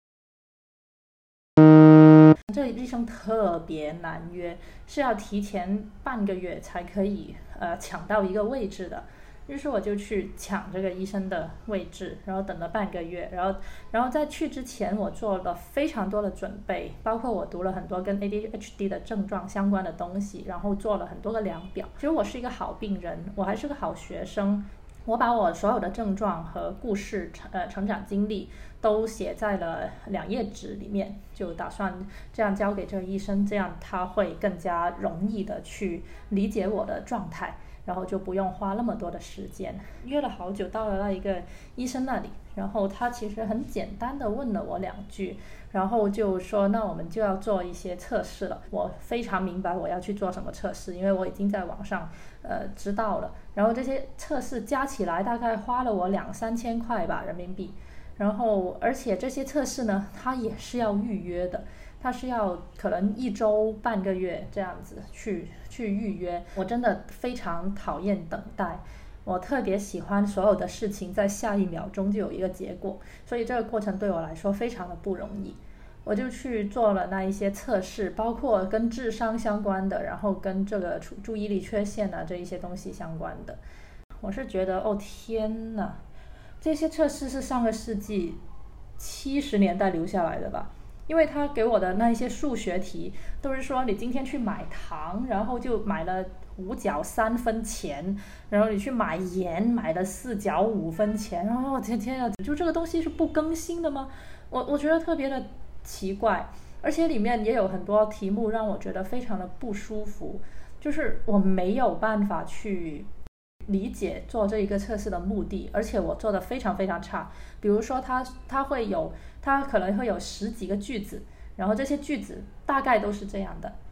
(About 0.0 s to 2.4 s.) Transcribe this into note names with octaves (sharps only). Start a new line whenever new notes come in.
D#3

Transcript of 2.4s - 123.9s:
这医生特别难约，是要提前半个月才可以呃抢到一个位置的。于是我就去抢这个医生的位置，然后等了半个月，然后，然后在去之前，我做了非常多的准备，包括我读了很多跟 ADHD 的症状相关的东西，然后做了很多个量表。其实我是一个好病人，我还是个好学生，我把我所有的症状和故事成呃成长经历都写在了两页纸里面，就打算这样交给这个医生，这样他会更加容易的去理解我的状态。然后就不用花那么多的时间，约了好久，到了那一个医生那里，然后他其实很简单的问了我两句，然后就说那我们就要做一些测试了。我非常明白我要去做什么测试，因为我已经在网上呃知道了。然后这些测试加起来大概花了我两三千块吧人民币，然后而且这些测试呢，它也是要预约的。它是要可能一周半个月这样子去去预约，我真的非常讨厌等待，我特别喜欢所有的事情在下一秒钟就有一个结果，所以这个过程对我来说非常的不容易。我就去做了那一些测试，包括跟智商相关的，然后跟这个注注意力缺陷啊这一些东西相关的。我是觉得，哦天呐，这些测试是上个世纪七十年代留下来的吧？因为他给我的那一些数学题都是说，你今天去买糖，然后就买了五角三分钱，然后你去买盐，买了四角五分钱，然后我天天啊，就这个东西是不更新的吗？我我觉得特别的奇怪，而且里面也有很多题目让我觉得非常的不舒服，就是我没有办法去。理解做这一个测试的目的，而且我做的非常非常差。比如说，它它会有，它可能会有十几个句子，然后这些句子大概都是这样的：